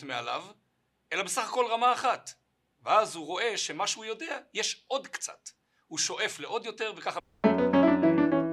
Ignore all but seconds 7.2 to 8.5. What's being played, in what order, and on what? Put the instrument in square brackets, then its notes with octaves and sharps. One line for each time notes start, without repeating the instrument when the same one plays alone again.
[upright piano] F#2 A3
B3
F#2 C#4
E4
D4
E3 E4
D4
E3 C#4